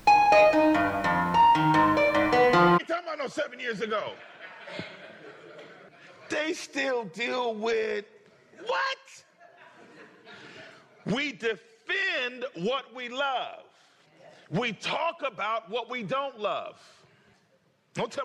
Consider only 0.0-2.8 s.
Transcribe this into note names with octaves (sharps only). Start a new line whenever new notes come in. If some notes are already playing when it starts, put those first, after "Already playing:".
G#5
D#5
D#4
G2
F2
A#5
D#3
G#2
D5
G#2
B3
F3